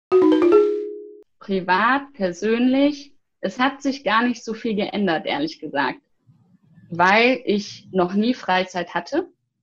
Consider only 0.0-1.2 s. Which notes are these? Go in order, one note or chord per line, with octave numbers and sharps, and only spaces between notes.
F#4
D#4
B4
F4
G#4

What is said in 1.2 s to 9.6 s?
privat, persönlich, es hat sich gar nicht so viel geändert, ehrlich gesagt, weil ich noch nie Freizeit hatte.